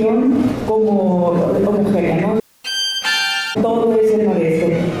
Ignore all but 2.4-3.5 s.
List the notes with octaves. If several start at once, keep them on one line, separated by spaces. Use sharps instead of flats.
G6
G5 A5 F6 G6